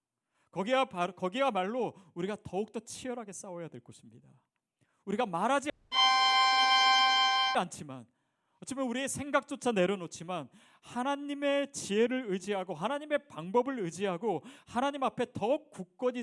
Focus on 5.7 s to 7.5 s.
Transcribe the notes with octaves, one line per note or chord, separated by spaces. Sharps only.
G5 C6